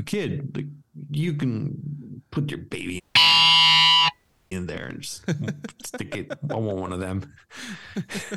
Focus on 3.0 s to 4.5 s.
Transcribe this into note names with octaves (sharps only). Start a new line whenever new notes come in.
G#5 B5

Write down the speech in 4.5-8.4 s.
in there and just stick it. I want one of them.